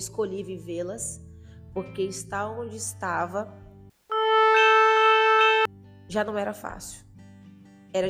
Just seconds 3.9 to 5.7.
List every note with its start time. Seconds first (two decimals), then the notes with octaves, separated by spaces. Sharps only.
4.12 A4 E6
4.54 G6 E7 G7
4.97 E6
5.39 G6 E7 G7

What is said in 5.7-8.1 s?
já não era fácil. Era